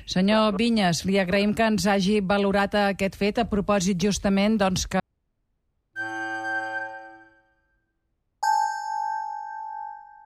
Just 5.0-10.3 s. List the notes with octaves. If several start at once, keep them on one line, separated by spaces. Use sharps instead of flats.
A2 G6
G#5 A5 G6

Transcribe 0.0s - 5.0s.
Senyor Vinyes, li agraïm que ens hagi valorat aquest fet a propòsit justament doncs, que